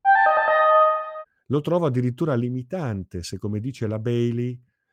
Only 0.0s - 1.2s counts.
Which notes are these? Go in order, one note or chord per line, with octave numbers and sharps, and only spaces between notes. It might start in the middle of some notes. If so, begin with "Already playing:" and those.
G5
A5
D#5
A5
D#5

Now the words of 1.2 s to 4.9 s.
Lo trovo addirittura limitante, se come dice la Bailey,